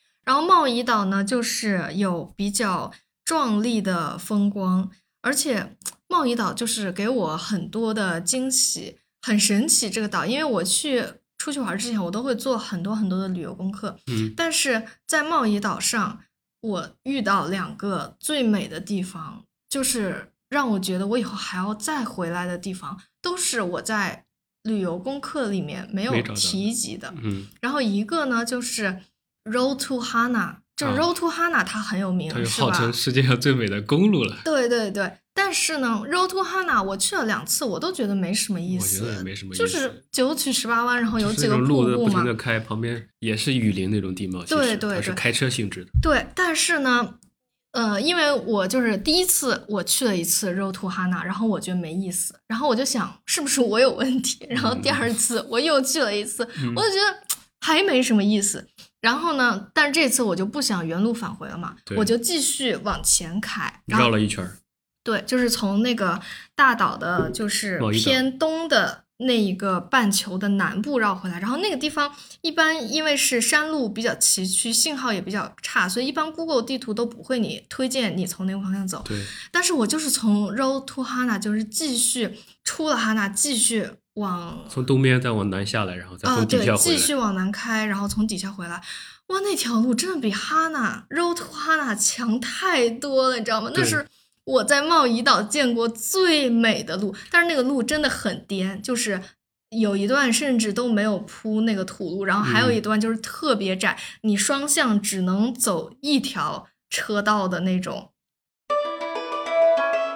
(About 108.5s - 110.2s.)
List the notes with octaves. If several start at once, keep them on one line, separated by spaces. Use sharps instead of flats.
D5
E4
E4
B4
D5
E4
B4
C#4
E5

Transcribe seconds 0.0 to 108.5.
然后贸易岛呢，就是有比较壮丽的风光，而且贸易岛就是给我很多的惊喜，很神奇这个岛，因为我去出去玩之前，我都会做很多很多的旅游功课，嗯，但是在贸易岛上，我遇到两个最美的地方，就是让我觉得我以后还要再回来的地方，都是我在旅游功课里面没有提及的。嗯，然后一个呢，就是 Road to Hana，就是啊。Road to Hana，它很有名，它就是号？称世界上最美的公路了。对对对，但是呢，Road to Hana 我去了两次，我都觉得没什么意思，我觉得也没什么意思。就是九曲十八弯，然后有几个路的瀑布嘛。不停的，开，旁边也是雨林那种地貌，对对对。开车性质的。对，但是呢，呃，因为我就是第一次我去了一次 Road to Hana，然后我觉得没意思，然后我就想是不是我有问题，然后第二次我又去了一次，嗯。我就觉得还没什么意思。然后呢，但这次我就不想原路返回了嘛，我就继续往前开，绕了一圈儿，对，就是从那个大岛的，就是偏东的那一个半球的南部绕回来。然后那个地方一般因为是山路比较崎岖，信号也比较差，所以一般 Google 地图都不会你推荐你从那个方向走。对，但是我就是从 Road to Hana，就是继续出了 Hana，继续往从东边再往南下来，然后再啊，从底对，下回来。继续往南开，然后从底下回来。哇，那条路真的比哈娜 Road to Hana 强太多了，你知道吗？那是我在贸易岛见过最美的路，但是那个路真的很颠，就是有一段甚至都没有铺那个土路，然后还有嗯一段就是特别窄，你双向只能走一条车道的那种。